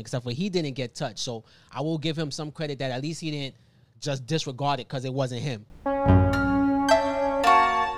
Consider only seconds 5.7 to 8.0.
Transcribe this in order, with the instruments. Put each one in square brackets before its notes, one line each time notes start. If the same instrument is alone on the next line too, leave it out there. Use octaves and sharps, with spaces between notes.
[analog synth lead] C#4
[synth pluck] A1 F#2
[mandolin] F6
[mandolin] D4 [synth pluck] E5 G6
[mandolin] A#3 F#4 [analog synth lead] A5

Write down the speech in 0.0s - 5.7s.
Except for he didn't get touched, so I will give him some credit that at least he didn't just disregard it because it wasn't him.